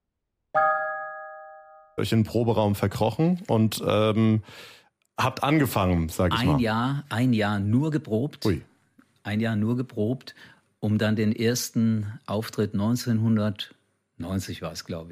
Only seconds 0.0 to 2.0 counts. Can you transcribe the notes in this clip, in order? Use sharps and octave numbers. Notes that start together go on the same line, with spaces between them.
D#5 G5 D#6 F6 G#6